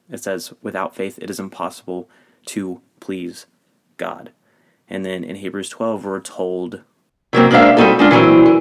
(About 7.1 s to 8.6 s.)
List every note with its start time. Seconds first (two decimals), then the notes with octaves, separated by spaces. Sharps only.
7.33 C3 F#3 A#3 C4
7.51 G#3 A#3 D4 C5 E5 F5
7.77 G3 C4 D4 D#4 F#4 A4
7.99 G#3 D4 F4
8.11 A#2 E3 F#3 C4
8.46 E3